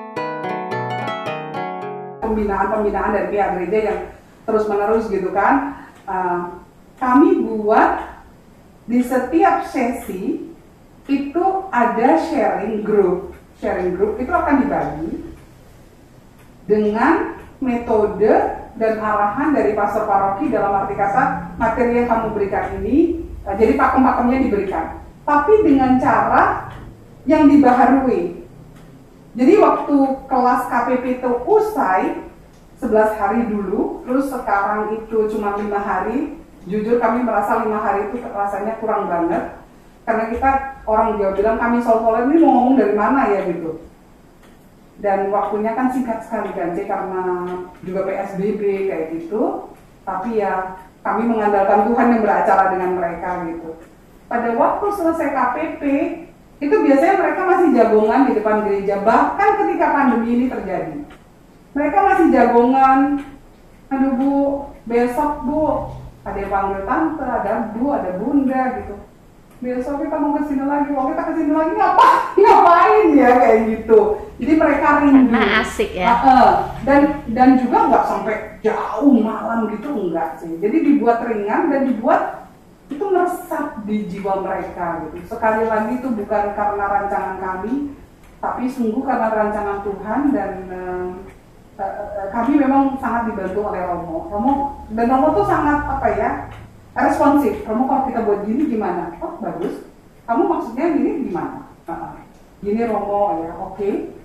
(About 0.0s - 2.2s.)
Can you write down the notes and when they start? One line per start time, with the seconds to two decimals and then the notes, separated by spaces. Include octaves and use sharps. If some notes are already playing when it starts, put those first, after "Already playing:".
Already playing: A3 B3
0.16 D#3 B4
0.44 F#3
0.49 A3
0.71 B2 A4
0.90 F#5
0.98 A3 C#4
1.07 E5
1.26 D#3 D#5
1.54 F#3 C#4
1.82 C#3